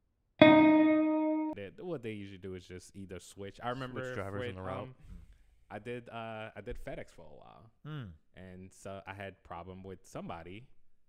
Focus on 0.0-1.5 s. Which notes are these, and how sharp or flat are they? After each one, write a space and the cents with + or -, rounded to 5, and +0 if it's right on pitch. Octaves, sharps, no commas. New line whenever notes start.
D#4 -5